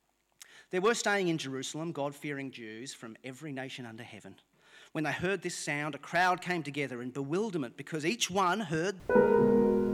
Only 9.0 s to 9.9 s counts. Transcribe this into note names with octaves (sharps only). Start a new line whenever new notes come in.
B4
G#3 A#4
B2